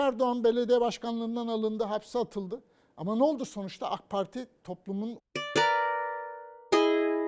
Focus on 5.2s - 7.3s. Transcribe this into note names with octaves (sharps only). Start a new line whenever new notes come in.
D5
A#4 B4 D5
E4 G#4 D#5